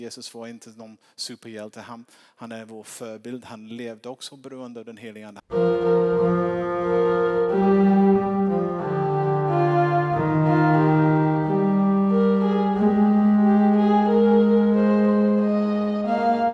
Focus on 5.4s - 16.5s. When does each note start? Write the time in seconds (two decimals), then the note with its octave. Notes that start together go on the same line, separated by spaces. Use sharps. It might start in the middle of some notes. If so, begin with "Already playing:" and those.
5.53 F3 A#4
5.85 A#4
6.19 F3
6.84 A#4
7.51 G3 G4
8.16 G3
8.49 F3
8.82 D3 G4
9.48 F4
10.14 D#3
10.47 F4
10.80 G4
11.46 G3
12.11 A#4
12.45 G#4
12.77 G#3 G4
13.44 G4
13.76 G#4
14.09 G#3 A#4
14.75 C5
15.08 C5
15.42 D#5
16.07 A#3 F5